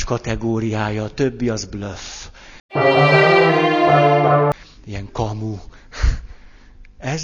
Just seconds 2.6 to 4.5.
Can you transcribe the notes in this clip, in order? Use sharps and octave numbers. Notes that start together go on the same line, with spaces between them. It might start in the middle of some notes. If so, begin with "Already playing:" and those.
C#3 G4
D3
D#3
F3
E3
D#3 F4
D3
D3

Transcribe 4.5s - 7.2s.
ilyen kamu. Ez